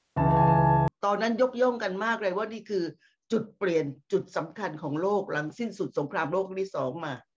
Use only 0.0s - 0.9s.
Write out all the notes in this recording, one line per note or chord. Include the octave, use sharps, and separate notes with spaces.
C#2 C#3 E3 A5
G#5
A5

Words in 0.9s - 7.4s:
ตอนนั้นยกย่องกันมากเลยว่านี่คือจุดเปลี่ยนจุดสำคัญของโลกหลังสิ้นสุดสงครามโลกครั้งที่สองมา